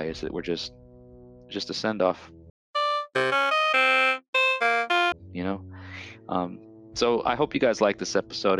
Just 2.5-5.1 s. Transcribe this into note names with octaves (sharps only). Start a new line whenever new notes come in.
D5
C3
C#4
D#5
C4
C5
A#3
F4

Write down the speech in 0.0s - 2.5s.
It's that we're just just a send off.